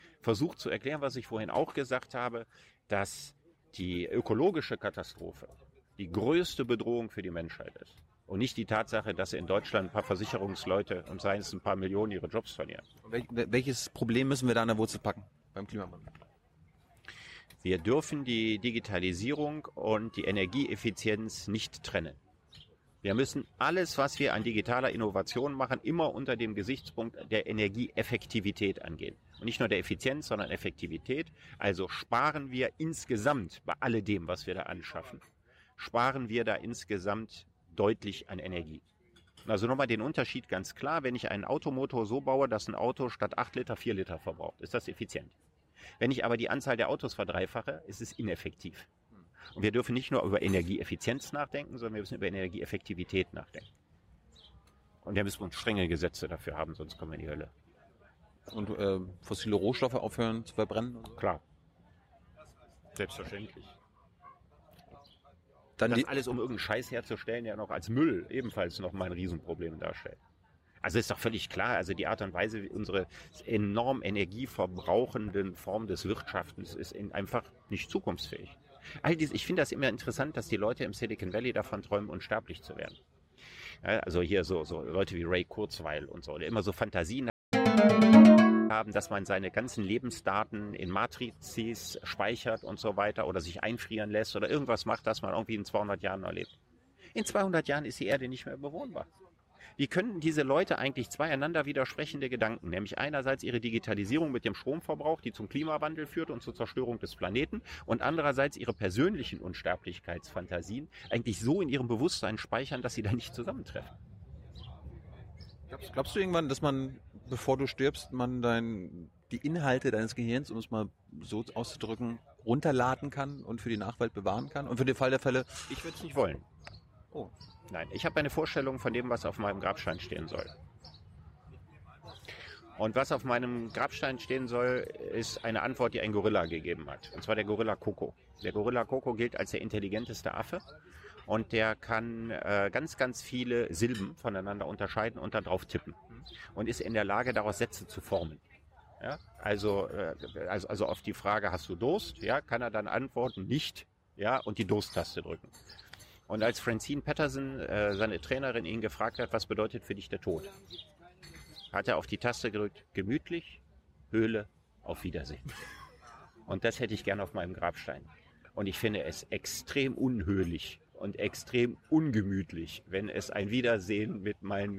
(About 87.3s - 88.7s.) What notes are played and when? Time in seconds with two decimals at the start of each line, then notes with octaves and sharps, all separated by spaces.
87.53 A#3 C4
87.66 A3 B3
87.77 G#3 A#3
87.89 G3 A3
88.01 G3 A3
88.13 C#4 D#4
88.25 D#4 F4
88.38 E4 F#4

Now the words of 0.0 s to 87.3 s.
versucht zu erklären, was ich vorhin auch gesagt habe, dass die ökologische Katastrophe die größte Bedrohung für die Menschheit ist. Und nicht die Tatsache, dass in Deutschland ein paar Versicherungsleute und seien es ein paar Millionen ihre Jobs verlieren. Welches Problem müssen wir da an der Wurzel packen beim Klimawandel? Wir dürfen die Digitalisierung und die Energieeffizienz nicht trennen. Wir müssen alles, was wir an digitaler Innovation machen, immer unter dem Gesichtspunkt der Energieeffektivität angehen. Und nicht nur der Effizienz, sondern Effektivität. Also sparen wir insgesamt bei alledem, was wir da anschaffen, sparen wir da insgesamt deutlich an Energie. Also nochmal den Unterschied ganz klar, wenn ich einen Automotor so baue, dass ein Auto statt 8 Liter 4 Liter verbraucht, ist das effizient. Wenn ich aber die Anzahl der Autos verdreifache, ist es ineffektiv. Und wir dürfen nicht nur über Energieeffizienz nachdenken, sondern wir müssen über Energieeffektivität nachdenken. Und da müssen wir strenge Gesetze dafür haben, sonst kommen wir in die Hölle. Und äh, fossile Rohstoffe aufhören zu verbrennen? Klar. Selbstverständlich. Dann das alles, um irgendeinen Scheiß herzustellen, der noch als Müll ebenfalls noch mal ein Riesenproblem darstellt. Also ist doch völlig klar, also die Art und Weise, wie unsere enorm energieverbrauchenden Form des Wirtschaftens ist in- einfach nicht zukunftsfähig. All dies, ich finde das immer interessant, dass die Leute im Silicon Valley davon träumen, unsterblich zu werden. Ja, also hier so, so Leute wie Ray Kurzweil und so, die immer so Fantasien